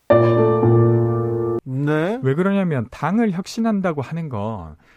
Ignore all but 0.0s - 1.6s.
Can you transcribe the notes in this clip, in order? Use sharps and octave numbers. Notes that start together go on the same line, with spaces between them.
A#2 D5
A3
A#2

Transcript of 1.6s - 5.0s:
네. 왜 그러냐면 당을 혁신한다고 하는 건